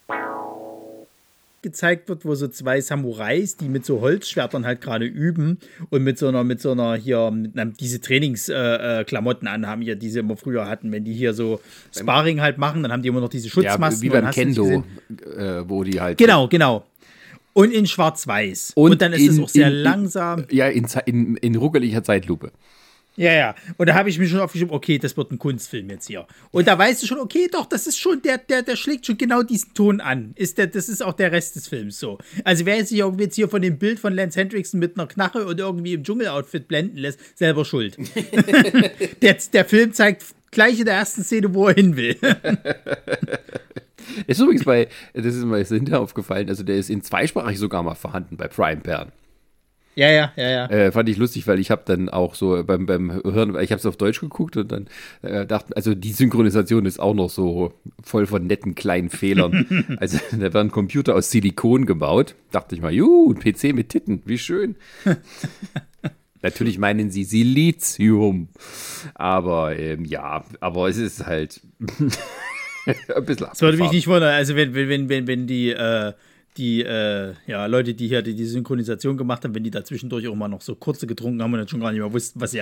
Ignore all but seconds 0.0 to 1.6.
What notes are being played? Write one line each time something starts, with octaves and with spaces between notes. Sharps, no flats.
A2 C#3 B3 C#4 D#4